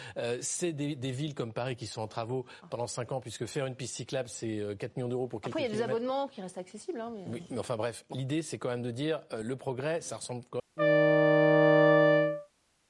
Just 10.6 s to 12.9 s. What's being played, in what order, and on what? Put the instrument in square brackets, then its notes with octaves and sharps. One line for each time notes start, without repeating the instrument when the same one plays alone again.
[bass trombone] D#3 [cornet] D5